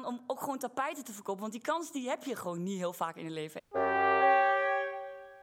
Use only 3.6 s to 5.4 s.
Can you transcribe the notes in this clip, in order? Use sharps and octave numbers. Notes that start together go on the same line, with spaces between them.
F#2 G4
C#5 G5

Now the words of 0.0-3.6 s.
om ook gewoon tapijten te verkopen. Want die kans die heb je gewoon niet heel vaak in je leven.